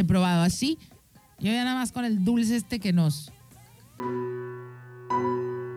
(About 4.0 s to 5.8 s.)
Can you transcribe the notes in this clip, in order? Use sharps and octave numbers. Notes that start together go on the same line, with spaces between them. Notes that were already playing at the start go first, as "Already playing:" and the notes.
Already playing: B2 B5
B2 B5